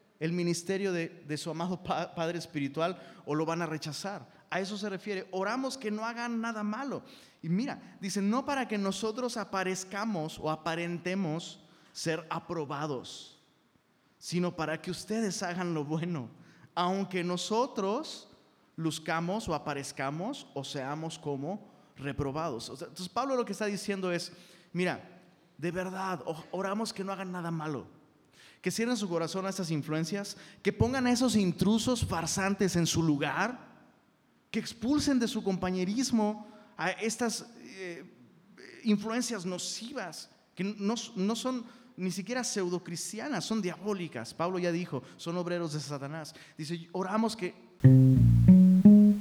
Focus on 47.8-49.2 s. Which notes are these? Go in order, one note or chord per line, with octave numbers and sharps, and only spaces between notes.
C3
A#1
F#3
G#3